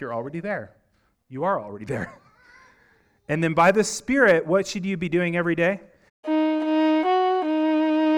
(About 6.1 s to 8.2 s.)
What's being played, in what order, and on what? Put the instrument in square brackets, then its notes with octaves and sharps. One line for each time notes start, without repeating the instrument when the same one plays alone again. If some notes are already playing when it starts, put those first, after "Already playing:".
[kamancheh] D#4
D#4
F#4
D#4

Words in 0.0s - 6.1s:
you're already there. You are already there. and then by the Spirit, what should you be doing every day?